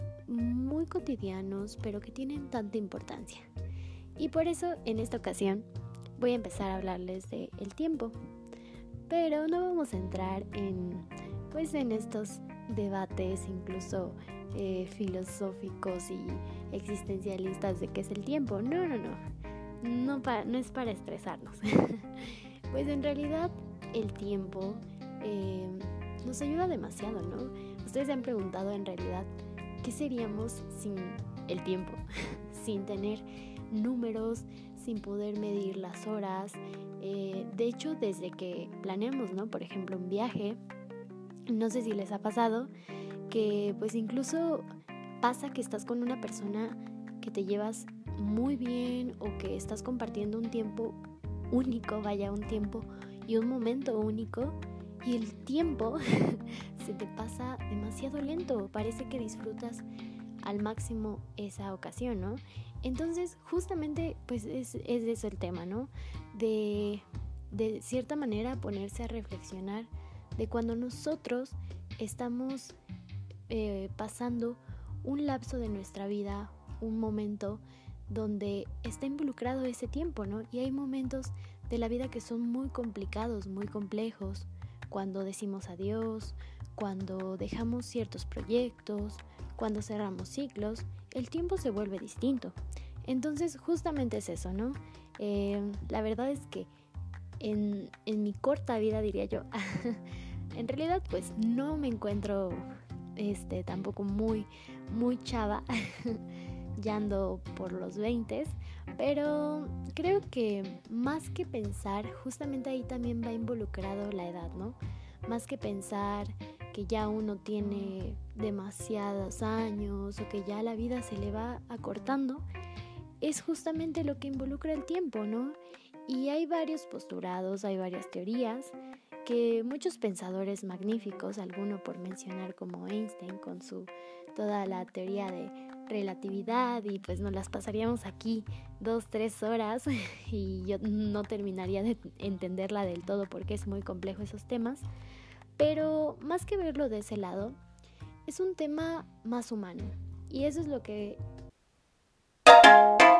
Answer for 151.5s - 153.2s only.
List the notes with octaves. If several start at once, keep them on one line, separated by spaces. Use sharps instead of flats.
D#5 F5 G#5 A#5
G#3 F4
F3 E4